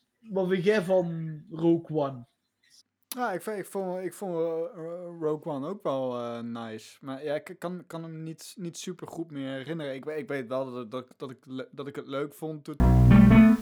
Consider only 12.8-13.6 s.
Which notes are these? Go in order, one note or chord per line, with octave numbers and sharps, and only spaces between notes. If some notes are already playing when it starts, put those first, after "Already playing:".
Already playing: B1 B2
G3 A3
A3 B3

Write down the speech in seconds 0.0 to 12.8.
wat vind jij van Rogue One? Ja, ik, vind- ik vond, ik vond eh, Rogue One ook wel eh, nice. Maar ja, ik kan, kan hem niet, niet super goed meer herinneren. Ik, weet- ik weet wel dat, dat, dat, ik, dat ik het leuk vond to-